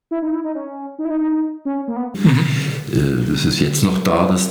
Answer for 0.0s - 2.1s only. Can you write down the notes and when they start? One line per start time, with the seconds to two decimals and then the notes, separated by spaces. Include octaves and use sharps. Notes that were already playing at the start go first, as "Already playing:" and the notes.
0.11 E4
0.22 D#4
0.32 E4
0.44 D#4
0.55 C#4
0.99 D#4
1.05 E4
1.10 D#4
1.21 D#4
1.32 D#4
1.65 C#4
1.88 A#3
1.96 B3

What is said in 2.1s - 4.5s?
Äh, Das ist jetzt noch da, dass